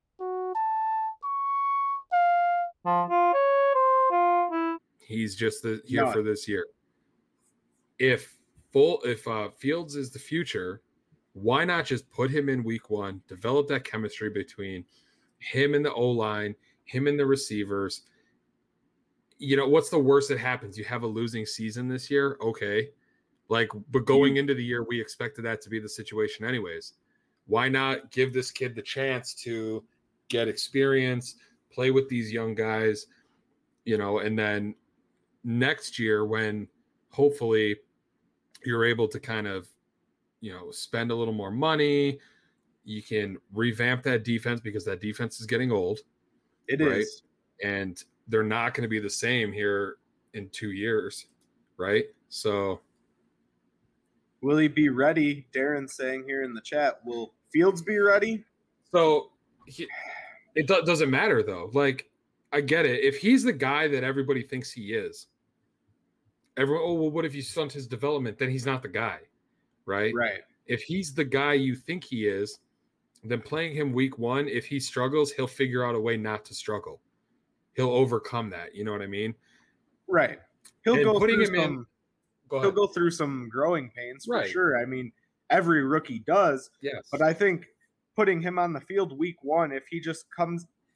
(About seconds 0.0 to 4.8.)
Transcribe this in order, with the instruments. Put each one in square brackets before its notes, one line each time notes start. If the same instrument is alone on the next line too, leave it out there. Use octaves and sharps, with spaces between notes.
[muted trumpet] F#4
A5
C#6
F5
[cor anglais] F3
F4
C#5
C5
F4
E4